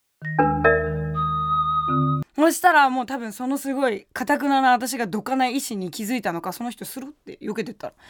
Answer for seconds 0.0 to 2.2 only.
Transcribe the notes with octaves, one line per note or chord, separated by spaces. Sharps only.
D#3 A#6
D#2 G#3 D4 B4 E6
A#4 D5 E5
D#3
D#6
D3 C4 F4